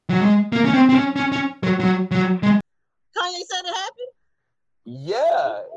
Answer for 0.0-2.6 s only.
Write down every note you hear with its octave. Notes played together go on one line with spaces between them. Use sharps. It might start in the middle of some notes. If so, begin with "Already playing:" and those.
F#3
G#3
A#3
C#4
C4
C4
C#4
C#4
C#4
F#3
F#3
F#3
G#3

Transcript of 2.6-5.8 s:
Kanye said it happened. yeah,